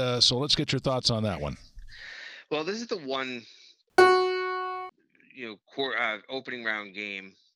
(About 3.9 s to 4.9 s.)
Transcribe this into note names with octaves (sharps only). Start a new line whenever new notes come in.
F#4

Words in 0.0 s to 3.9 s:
Uh, so let's get your thoughts on that one. Well, this is the one,